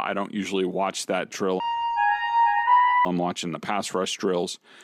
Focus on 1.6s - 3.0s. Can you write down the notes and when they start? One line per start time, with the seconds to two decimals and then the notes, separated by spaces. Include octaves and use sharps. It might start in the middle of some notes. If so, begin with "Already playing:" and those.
Already playing: A#5
1.97 G#5
2.09 A#5
2.45 G#5
2.55 A#5
2.67 B5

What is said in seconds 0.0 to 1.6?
I don't usually watch that drill.